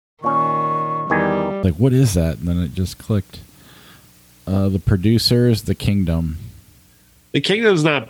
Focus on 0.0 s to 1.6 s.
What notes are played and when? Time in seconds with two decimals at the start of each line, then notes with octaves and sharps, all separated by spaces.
0.24 A#2 D#3 C#4 C#6
1.10 E2 D#3 G3 G#5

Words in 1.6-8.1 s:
like, what is that? And then it just clicked. Uh, the producers, The Kingdom. The Kingdom's not